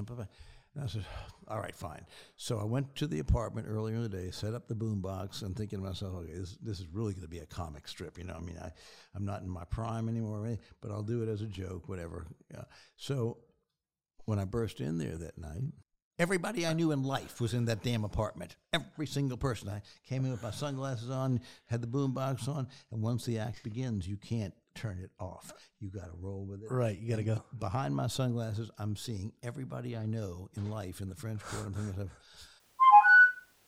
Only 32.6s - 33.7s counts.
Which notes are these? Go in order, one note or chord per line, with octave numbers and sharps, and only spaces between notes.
C6
G#5
F#6